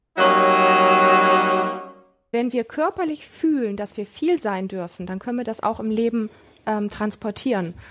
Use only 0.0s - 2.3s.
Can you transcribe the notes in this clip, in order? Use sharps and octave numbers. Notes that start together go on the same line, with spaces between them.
F#3 G3 A#3 C#4 D#4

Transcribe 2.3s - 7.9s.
wenn wir körperlich fühlen, dass wir viel sein dürfen, dann können wir das auch im Leben ähm, transportieren.